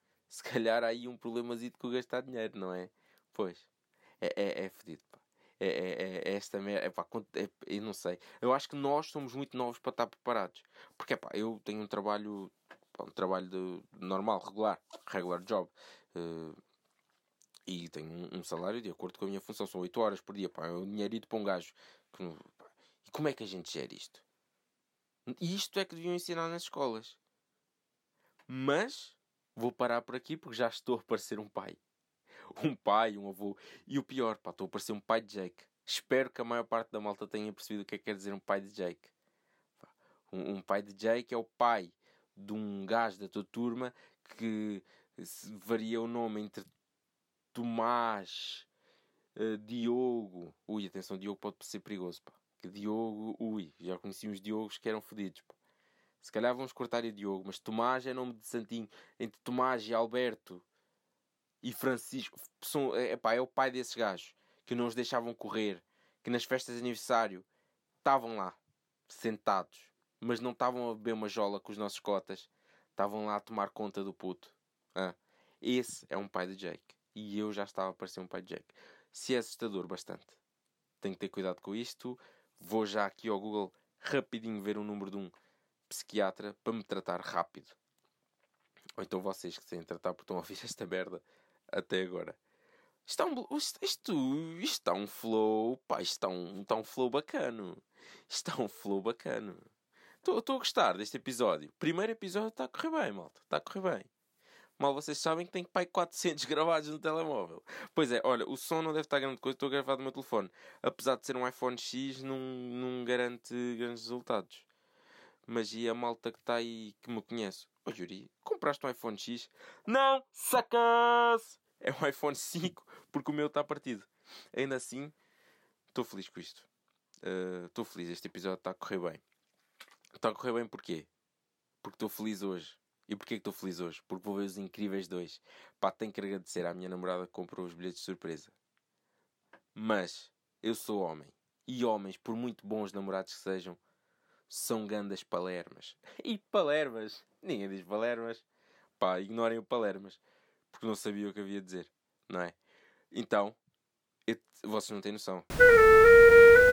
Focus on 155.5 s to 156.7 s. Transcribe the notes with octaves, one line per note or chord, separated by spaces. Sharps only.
B4
A#4
A4
A#4
A#4
B4